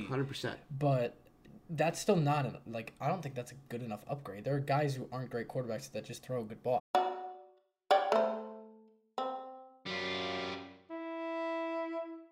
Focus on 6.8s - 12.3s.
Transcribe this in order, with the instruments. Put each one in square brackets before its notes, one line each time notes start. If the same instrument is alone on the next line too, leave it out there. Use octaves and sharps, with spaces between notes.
[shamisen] F#4 D5
C#5 D5 G5
A3 C5
C4
[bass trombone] F#2 [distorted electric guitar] G3 F4
[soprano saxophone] E4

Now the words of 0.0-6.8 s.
100%. But that's still not an, like I don't think that's a good enough upgrade. There are guys who aren't great quarterbacks that just throw a good ball.